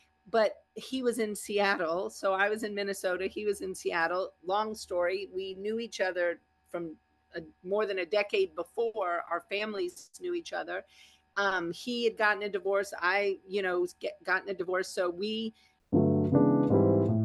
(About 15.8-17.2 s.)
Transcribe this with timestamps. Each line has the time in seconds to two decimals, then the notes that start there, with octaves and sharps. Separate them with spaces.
15.92 G2 D3 F#3 A3
16.32 C#3 E3 G#3 B3 D4
16.70 G#2 E3 G3 C4 E4
17.08 A2